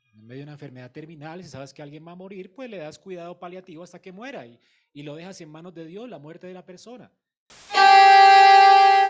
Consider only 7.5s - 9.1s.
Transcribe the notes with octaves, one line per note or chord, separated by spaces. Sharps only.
G4 G#4